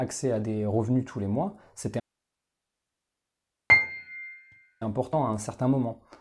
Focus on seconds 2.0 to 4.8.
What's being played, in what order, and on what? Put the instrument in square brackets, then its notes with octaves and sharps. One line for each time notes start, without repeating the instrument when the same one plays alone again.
[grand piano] C7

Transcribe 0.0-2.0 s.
accès à des revenus tous les mois, c'était